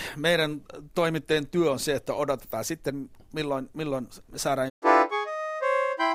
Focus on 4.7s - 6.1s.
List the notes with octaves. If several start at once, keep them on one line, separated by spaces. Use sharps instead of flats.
D4 E4 F4 G4 A4 B4
G#4 C#6
D#5
C5 C#5
E4 G5 B5 C6 G6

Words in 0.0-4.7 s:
meidän toimittajien työ on se, että odotetaan sitten, milloin, milloin saadaan